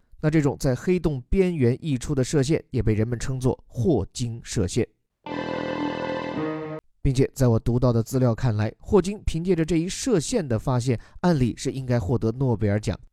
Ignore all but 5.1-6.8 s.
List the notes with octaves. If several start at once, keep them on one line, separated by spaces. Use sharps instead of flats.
E1 D4 C5 A5 B5
D#3